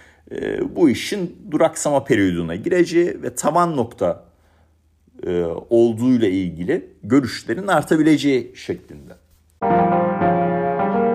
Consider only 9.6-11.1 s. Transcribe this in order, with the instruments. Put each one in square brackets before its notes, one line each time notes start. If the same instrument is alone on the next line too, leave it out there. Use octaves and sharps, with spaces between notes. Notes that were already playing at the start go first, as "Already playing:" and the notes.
[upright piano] G3 [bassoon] A#3
[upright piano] F3
G3
[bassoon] F3 [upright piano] G3
[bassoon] C#3 [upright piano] F3
[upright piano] G3
A#3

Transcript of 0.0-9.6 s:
e, bu işin duraksama periyoduna gireceği ve tavan nokta olduğuyla ilgili görüşlerin artabileceği şeklinde.